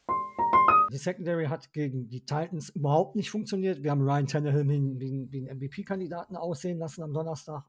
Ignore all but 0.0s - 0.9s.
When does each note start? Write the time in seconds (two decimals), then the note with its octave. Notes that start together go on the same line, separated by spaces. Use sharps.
0.09 C6
0.39 A#5
0.53 C6
0.68 D#6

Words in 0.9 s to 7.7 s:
Die Secondary hat gegen die Titans überhaupt nicht funktioniert. Wir haben Ryan Tannehill wie, wie einen MVP-Kandidaten aussehen lassen am Donnerstag.